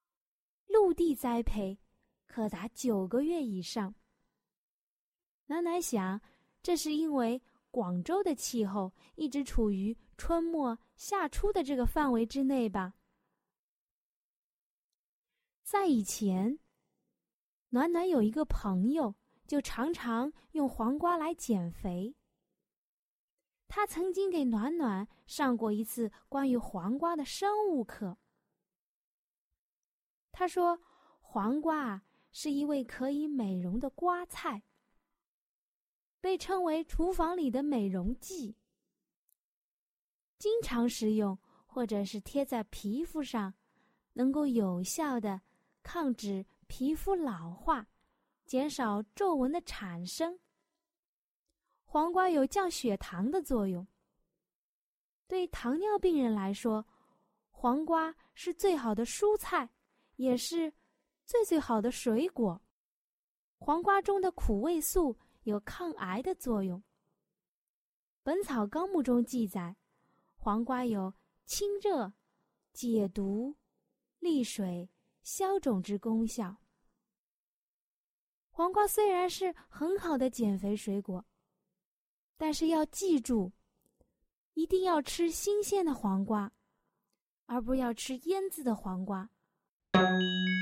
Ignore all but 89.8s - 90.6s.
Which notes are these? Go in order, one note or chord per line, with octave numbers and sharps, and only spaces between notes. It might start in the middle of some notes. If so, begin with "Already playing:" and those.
F#3 G#6
F#7
C#7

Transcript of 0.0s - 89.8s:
陆地栽培可达九个月以上。暖暖想，这是因为广州的气候一直处于春末夏初的这个范围之内吧。在以前，暖暖有一个朋友，就常常用黄瓜来减肥。他曾经给暖暖上过一次关于黄瓜的生物课。他说，黄瓜是一味可以美容的瓜菜，被称为厨房里的美容剂，经常食用或者是贴在皮肤上，能够有效的。抗止皮肤老化，减少皱纹的产生。黄瓜有降血糖的作用。对糖尿病人来说，黄瓜是最好的蔬菜，也是最最好的水果。黄瓜中的苦味素有抗癌的作用。《本草纲目》中记载，黄瓜有清热、解毒、利水。消肿之功效。黄瓜虽然是很好的减肥水果，但是要记住，一定要吃新鲜的黄瓜，而不要吃腌制的黄瓜，